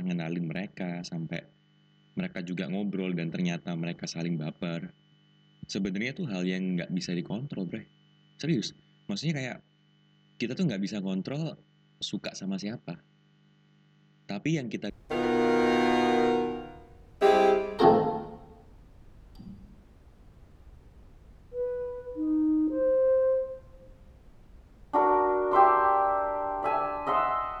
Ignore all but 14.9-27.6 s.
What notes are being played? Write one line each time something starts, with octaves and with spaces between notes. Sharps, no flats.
B2 D#3 B3 F4 A#4
G3 G#3 C4 E4 G4
D#3 A3 C4 F4 G#4 A#4
B4
D#4
C5
D4 F#4 A#4
G4 E5 C6 D6
D5 E5 G#5 A5
D#5 E5 F#5 C6